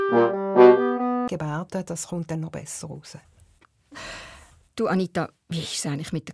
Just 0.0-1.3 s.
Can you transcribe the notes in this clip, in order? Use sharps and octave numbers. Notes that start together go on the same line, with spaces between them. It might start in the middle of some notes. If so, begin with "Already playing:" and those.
Already playing: G4
A#2 G3
G3
B2 G4
B3
B3